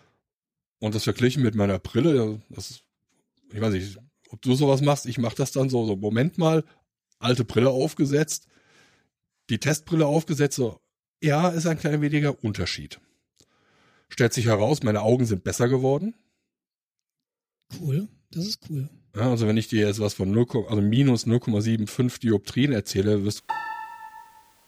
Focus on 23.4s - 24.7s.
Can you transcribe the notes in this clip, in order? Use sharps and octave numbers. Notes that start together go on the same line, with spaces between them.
A5 A#5 E6 A6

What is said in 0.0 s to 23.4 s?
Und das verglichen mit meiner Brille, das ist, ich weiß nicht, ob du sowas machst, ich mache das dann so, so, Moment mal, alte Brille aufgesetzt, die Testbrille aufgesetzt, so, ja, ist ein klein weniger Unterschied. Stellt sich heraus, meine Augen sind besser geworden. Cool, das ist cool. Ja, also wenn ich dir jetzt was von 0, also minus 0,75 Dioptrien erzähle, wirst